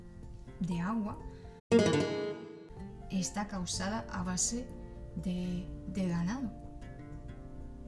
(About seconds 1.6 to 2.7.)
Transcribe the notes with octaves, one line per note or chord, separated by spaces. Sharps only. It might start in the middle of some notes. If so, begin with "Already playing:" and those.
A#3
G#3
E3
D3
G#3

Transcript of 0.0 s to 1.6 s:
de agua